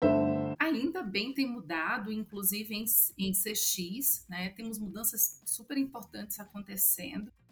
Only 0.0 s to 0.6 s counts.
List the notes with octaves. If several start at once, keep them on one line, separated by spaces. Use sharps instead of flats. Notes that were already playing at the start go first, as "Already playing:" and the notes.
G1 G2 D3 A3 C5 E5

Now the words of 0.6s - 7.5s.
ainda bem tem mudado, inclusive em, em CX, né? Temos mudanças super importantes acontecendo.